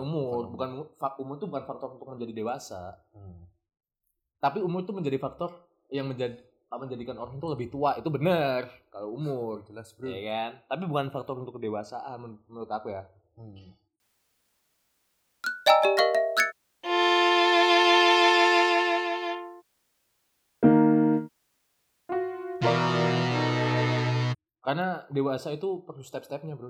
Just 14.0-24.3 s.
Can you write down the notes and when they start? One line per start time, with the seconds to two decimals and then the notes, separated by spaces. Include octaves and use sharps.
15.44 F6 F#6
15.66 D5 D#5 G5 G#5 A#5 E6
15.82 G4 D5 G#5
15.97 A#4 D#5 F5 C#6 F6 A#6
16.15 E5
16.37 E6 F#6 G#6 A6 C#7
16.87 F4 A4
20.63 D#3 A#3
22.09 F4 F#4
22.62 B2 E3 F4 F#4 A#4 D5
23.34 D#4 A4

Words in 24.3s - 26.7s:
Karena dewasa itu perlu step-stepnya bro.